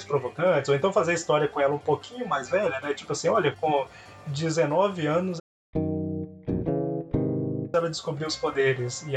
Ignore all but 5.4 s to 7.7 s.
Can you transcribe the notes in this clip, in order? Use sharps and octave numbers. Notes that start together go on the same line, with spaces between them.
F#2 D#3
E1 A#1 F#2 D#3
C#3 E3
G#2 C3 D#3 E3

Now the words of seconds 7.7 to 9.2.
ela descobriu os poderes, e